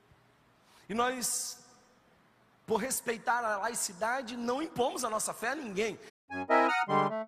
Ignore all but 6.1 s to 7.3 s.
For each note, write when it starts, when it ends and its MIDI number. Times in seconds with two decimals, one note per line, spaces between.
6.31 6.42 42
6.31 6.42 80
6.50 6.67 60
6.50 6.67 64
6.50 6.67 70
6.50 6.67 75
6.50 6.67 76
6.50 6.67 80
6.68 6.82 78
6.68 6.82 82
6.68 6.82 87
6.68 6.82 89
6.89 7.07 50
6.89 7.07 55
6.89 7.07 56
6.89 7.07 84
7.09 7.22 57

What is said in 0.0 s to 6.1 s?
E nós, por respeitar a laicidade, não impomos a nossa fé a ninguém.